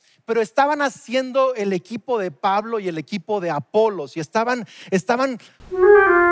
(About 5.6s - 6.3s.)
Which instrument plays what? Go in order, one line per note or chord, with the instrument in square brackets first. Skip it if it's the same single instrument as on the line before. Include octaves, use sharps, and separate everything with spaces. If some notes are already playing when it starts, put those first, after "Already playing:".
[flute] F#4
G#4
G4
F4